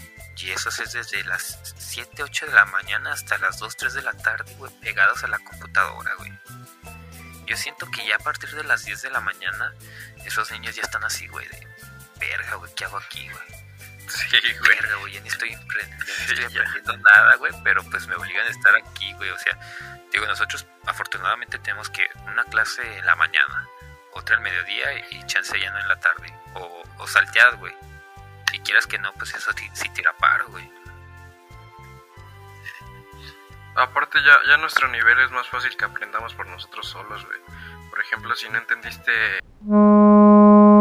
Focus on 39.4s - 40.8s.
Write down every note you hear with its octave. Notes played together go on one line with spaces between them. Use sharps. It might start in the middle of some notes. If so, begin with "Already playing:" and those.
G#3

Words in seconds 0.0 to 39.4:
Y eso es desde las 7, 8 de la mañana hasta las 2, 3 de la tarde, güey, pegados a la computadora, güey. Yo siento que ya a partir de las 10 de la mañana, esos niños ya están así, güey, de verga, güey, ¿qué hago aquí, güey? Sí, güey. Verga, güey, ya ni estoy, aprendiendo nada, güey, pero pues me obligan a estar aquí, güey. O sea, digo, nosotros afortunadamente tenemos que una clase en la mañana, otra al mediodía y chance ya no en la tarde. O, o salteadas, güey. Si quieras que no, pues eso sí, tira paro, güey. Aparte ya, ya nuestro nivel es más fácil que aprendamos por nosotros solos, güey. Por ejemplo, si no entendiste